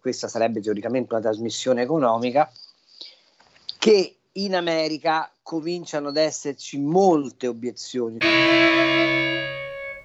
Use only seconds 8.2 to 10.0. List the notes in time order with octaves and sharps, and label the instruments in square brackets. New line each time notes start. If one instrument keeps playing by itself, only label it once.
[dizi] E4 [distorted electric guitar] C#5 D#5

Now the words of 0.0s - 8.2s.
questa sarebbe teoricamente una trasmissione economica, che in America cominciano ad esserci molte obiezioni